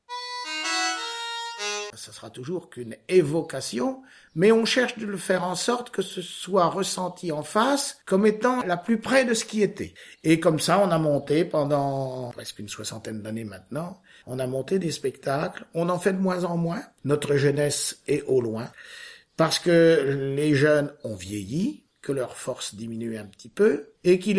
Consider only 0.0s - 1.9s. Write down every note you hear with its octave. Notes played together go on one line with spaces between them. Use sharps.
B4
D#4
E4 F#4 F#5
A#4
G#3